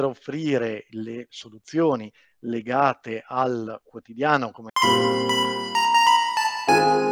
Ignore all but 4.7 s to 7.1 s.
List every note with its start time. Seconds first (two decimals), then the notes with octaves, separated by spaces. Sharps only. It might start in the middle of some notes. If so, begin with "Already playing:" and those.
4.76 C6
4.82 A#2 G3 C4 B5
5.29 B5
5.75 A#5
5.95 A#5
6.07 B5
6.37 A5
6.67 D#3 G#3 C4 F4 G#5